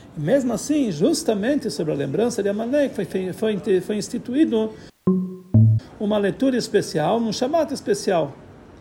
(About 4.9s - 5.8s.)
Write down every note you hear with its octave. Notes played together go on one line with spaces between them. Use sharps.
F#3
A2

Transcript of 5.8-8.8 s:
uma leitura especial, um Shabbat especial.